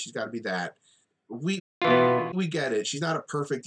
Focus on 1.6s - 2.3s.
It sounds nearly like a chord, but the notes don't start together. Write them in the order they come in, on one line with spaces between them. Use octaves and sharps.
F4 E3 B2 B3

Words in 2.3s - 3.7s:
we get it. She's not a perfect